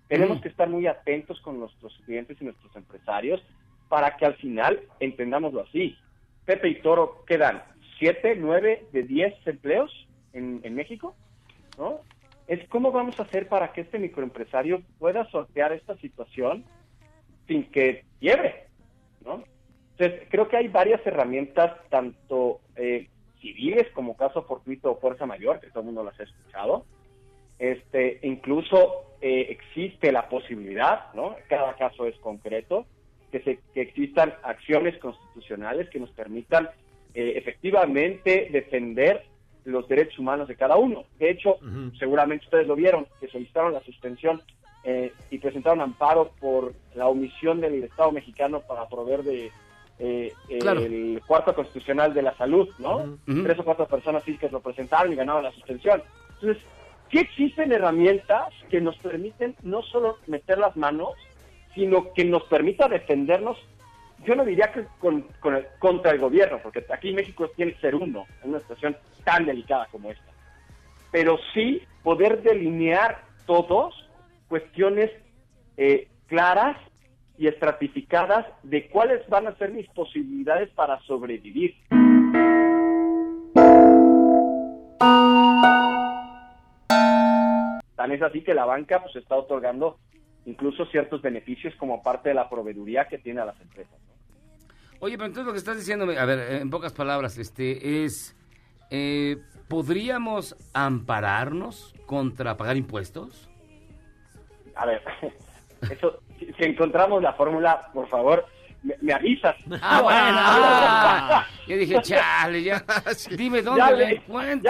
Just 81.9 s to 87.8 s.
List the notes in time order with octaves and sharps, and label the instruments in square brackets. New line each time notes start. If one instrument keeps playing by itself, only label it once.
[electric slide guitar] A3 B3 D#4
E4 A4 D#5 F5
[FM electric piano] C4 E4 A4 B4 E5 F5
[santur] B3 [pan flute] A#5
[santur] F#5
[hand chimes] A#3 D#5 E5 G5 A5 F6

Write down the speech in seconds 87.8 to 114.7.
Tan es así que la banca pues está otorgando incluso ciertos beneficios como parte de la proveeduría que tiene a las empresas. Oye, pero entonces lo que estás diciendo, a ver, en pocas palabras, este es, eh, ¿podríamos ampararnos contra pagar impuestos? A ver, eso, si, si encontramos la fórmula, por favor, me, me avisas. Ah, bueno, ah, yo dije, chale, ya, dime dónde ya la le, encuentro.